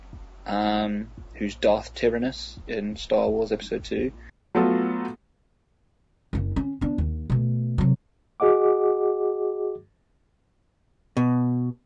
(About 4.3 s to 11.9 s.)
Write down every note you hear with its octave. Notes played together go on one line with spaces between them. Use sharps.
F#3 A3 B3 F4 F#4 A4
F#1 C#3
C#4
B3 D4
D#2
B2 A3
C3 F#3
F#4 G#4 D#5 F#5 D6
B2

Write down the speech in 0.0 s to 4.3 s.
um, who's Darth Tyranus in Star Wars Episode Two.